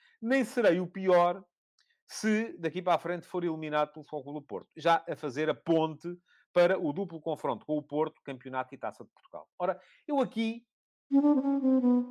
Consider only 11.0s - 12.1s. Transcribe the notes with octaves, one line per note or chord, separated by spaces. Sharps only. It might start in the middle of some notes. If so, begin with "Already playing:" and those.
C#4
D4
C4
C#4
C4
B3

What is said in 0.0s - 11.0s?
nem serei o pior se daqui para a frente for eliminado pelo Futebol do Porto. Já a fazer a ponte para o duplo confronto com o Porto, Campeonato e Taça de Portugal. Ora, eu aqui